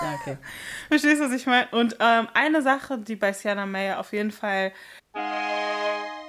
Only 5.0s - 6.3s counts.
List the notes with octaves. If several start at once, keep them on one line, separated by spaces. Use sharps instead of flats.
G#3 D#4 D#5 F5 F#5 G#5 C6